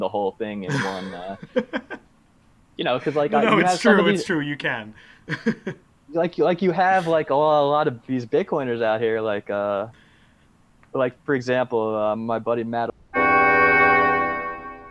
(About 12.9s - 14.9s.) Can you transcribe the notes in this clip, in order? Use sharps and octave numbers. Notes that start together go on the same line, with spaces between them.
E2 G2 C4 F#4 G5 C#6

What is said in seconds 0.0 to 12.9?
the whole thing in one. Uh, you know, because like no, I, no, it's have true. It's true. You can. like like you have like a lot, a lot of these Bitcoiners out here, like uh, like for example, uh, my buddy Matt